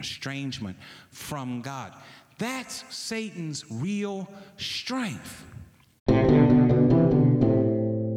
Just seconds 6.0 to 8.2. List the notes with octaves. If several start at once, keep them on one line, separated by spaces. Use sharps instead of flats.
A2 C3
E3
B2 D3
B2 D3
B2 D3
C3 E3
B2 D3
A2 C3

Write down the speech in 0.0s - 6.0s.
estrangement from God, that's Satan's real strength.